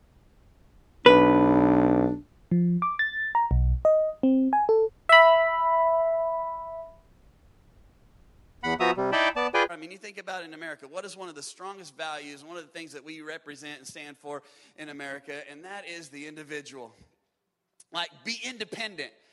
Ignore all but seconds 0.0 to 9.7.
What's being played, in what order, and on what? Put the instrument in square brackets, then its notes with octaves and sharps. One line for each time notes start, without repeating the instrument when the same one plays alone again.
[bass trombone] B1 [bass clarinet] D4 [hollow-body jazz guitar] B4
[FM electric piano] F3
D6
A6
A#5
B1
D#5
C4
G#5
A4
E5 B5
[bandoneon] E2 F#5 B5
F3 B3 F#4 E5 A#5 D#6
C3 G3
D#4 E4 D5 G5 A5 B5
B3 D5 A5
F4 G#4 B4 D5 G5 G#5